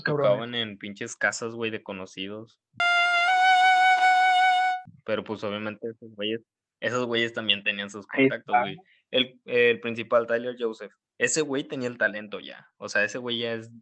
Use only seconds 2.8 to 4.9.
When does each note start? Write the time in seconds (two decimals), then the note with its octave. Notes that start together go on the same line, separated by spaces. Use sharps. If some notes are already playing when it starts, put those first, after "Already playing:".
Already playing: F5
3.28 F#5
4.00 F#5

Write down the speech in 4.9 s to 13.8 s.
Pero pues obviamente esos güeyes, esos güeyes también tenían sus contactos, güey. El, el principal, Tyler Joseph, ese güey tenía el talento ya. O sea, ese güey ya es